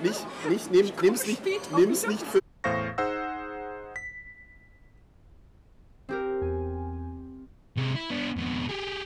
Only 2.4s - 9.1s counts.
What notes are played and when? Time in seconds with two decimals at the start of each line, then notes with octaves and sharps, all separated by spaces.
2.64 E2 A2 C5 F5 C#6 A#6
2.98 D#4 G#4 C5 F#5 E6
3.96 B6
6.09 C4 G4 A#4
6.41 E2 G#5
7.77 C3 G#3
7.96 E4
8.10 B3 D4
8.36 F2 B2
8.69 G4 G#4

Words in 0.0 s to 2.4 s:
nicht, nicht, nimm, nimm's, nicht, nimm's nicht für